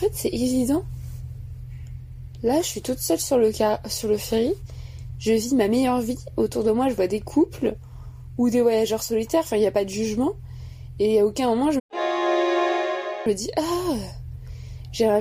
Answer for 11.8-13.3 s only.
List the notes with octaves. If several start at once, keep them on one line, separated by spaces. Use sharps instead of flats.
F4 F#4 G#4 C#5 D#5